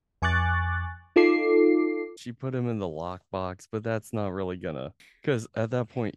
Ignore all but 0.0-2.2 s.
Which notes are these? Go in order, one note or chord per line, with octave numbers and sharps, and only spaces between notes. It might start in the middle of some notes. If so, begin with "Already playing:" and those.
F2 G#5 C#6 D6 F#6 A6
D#4 F4 A4 D6 C7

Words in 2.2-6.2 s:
She put him in the lockbox, but that's not really gonna because at that point